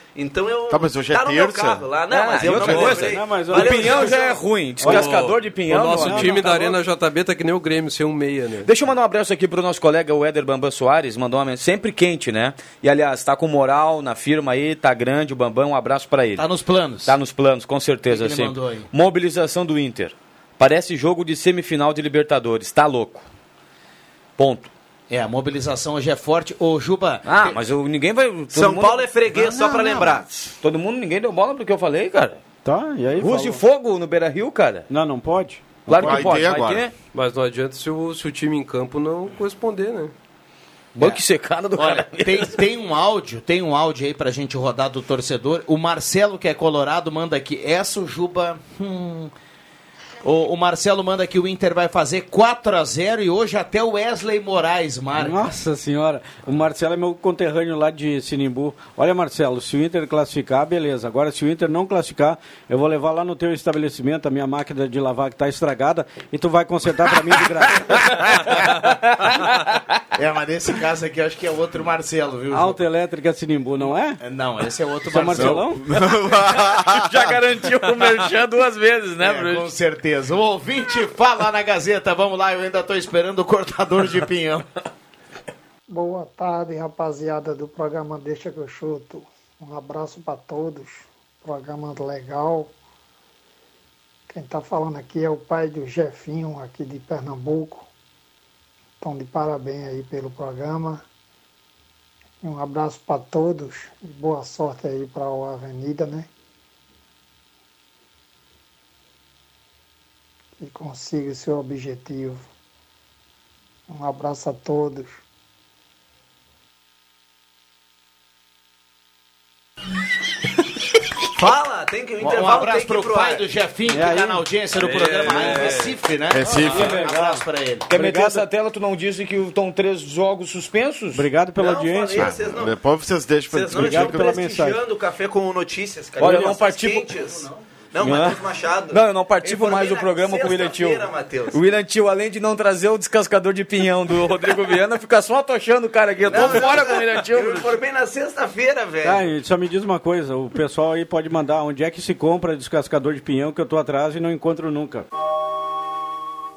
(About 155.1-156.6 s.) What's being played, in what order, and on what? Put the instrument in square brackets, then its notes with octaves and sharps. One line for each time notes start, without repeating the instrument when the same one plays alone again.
[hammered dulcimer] D#3 E4 G4 [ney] C#6